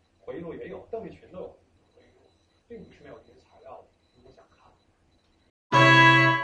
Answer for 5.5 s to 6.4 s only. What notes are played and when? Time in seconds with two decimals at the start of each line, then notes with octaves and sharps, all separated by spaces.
5.73 C3 E4 C#5 E5 B5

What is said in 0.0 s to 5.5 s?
回忆录也有，邓丽群都有回忆录，并不是没有这些材料的。如果想看，